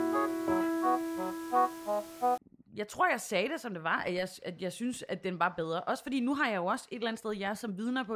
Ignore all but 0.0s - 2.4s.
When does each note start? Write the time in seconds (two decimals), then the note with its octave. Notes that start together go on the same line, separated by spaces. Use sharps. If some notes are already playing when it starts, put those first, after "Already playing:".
Already playing: E4 F#4
0.13 G#4 C#5
0.48 F#3 E4
0.82 B3 F#4
1.17 F#3
1.52 B3 F#4
1.87 G#3
2.22 B3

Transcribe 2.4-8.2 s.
jeg tror, jeg sagde det, som det var, at jeg, at jeg synes, at den var bedre. Også fordi nu har jeg jo også et eller andet sted, jeg som vidner på,